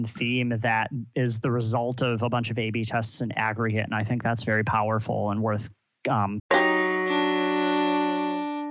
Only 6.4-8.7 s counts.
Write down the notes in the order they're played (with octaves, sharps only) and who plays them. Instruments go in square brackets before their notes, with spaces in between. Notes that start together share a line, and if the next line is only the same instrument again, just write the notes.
[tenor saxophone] F#3 [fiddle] D#4 [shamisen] G4 C#5 [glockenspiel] A#6
[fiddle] D4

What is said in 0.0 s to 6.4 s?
theme that is the result of a bunch of A/B tests in aggregate, and I think that's very powerful and worth um,